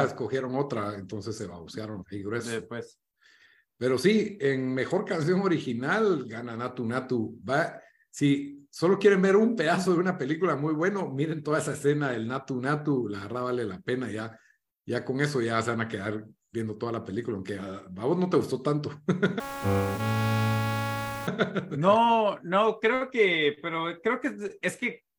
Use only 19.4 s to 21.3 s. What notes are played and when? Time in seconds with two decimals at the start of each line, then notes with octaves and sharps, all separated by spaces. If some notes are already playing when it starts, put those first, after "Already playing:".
Already playing: C#4
19.63 G2
19.99 A2 C#4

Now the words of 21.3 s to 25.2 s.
No, no, creo que, pero creo que es, que